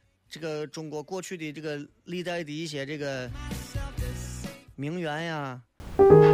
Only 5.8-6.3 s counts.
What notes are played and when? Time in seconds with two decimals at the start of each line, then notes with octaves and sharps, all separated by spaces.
5.99 G4
6.10 D#3 G#4